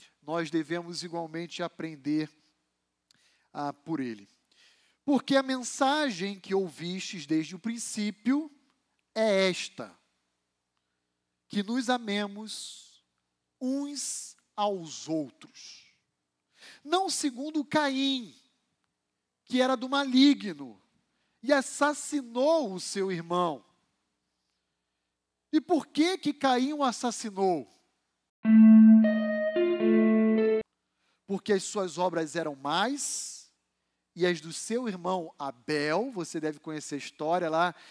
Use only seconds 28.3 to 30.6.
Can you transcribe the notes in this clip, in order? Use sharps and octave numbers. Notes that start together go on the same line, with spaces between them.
A3
D#5
F4
A3
A4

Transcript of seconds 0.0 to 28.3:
nós devemos igualmente aprender ah, por ele. Porque a mensagem que ouvistes desde o princípio é esta: que nos amemos uns aos outros. Não segundo Caim, que era do maligno e assassinou o seu irmão. E por que que Caim o assassinou?